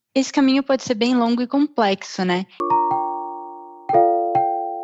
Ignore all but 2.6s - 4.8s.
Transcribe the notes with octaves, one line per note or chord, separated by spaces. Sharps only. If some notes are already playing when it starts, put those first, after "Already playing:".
Already playing: D4 F4 A#4 C#5 C#6 D6
A#5
G5
G5
F4 A4 D5 F5
G5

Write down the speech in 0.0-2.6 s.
Esse caminho pode ser bem longo e complexo, né?